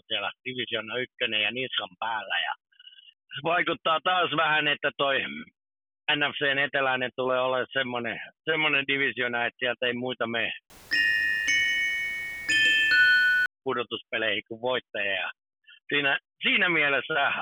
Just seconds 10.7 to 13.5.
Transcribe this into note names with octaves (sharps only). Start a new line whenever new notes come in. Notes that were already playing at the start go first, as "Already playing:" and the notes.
A6 A#6 D#7 F7
A#6 C#7 F#7
A6 D#7 E7 G7
E7 G7
F#6